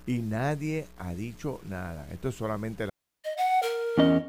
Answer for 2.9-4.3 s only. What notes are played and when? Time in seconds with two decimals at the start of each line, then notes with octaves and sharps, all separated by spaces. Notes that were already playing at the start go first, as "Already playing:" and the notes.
3.25 D#5
3.37 F#5
3.63 A#4
3.98 E2 C#4 D#5